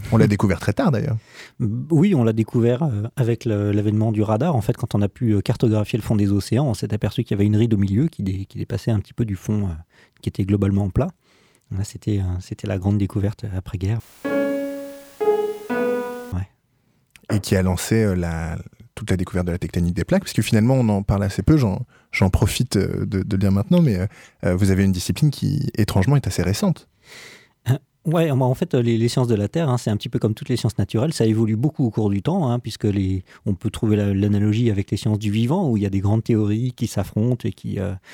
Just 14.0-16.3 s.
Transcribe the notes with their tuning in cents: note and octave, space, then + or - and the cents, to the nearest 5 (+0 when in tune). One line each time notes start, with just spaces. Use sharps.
C#4 +15
G#4 +5
B3 -15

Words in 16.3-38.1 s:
Ouais et qui a lancé la, toute la découverte de la tectonique des plaques, parce que finalement on en parle assez peu, j'en profite de, de, le dire maintenant, mais vous avez une discipline qui étrangement est assez récente. Ouais, en fait, les, sciences de la Terre, hein, c'est un petit peu comme toutes les sciences naturelles, ça évolue beaucoup au cours du temps, hein, puisque les, on peut trouver l'analogie avec les sciences du vivant, où il y a des grandes théories qui s'affrontent et, qui, euh,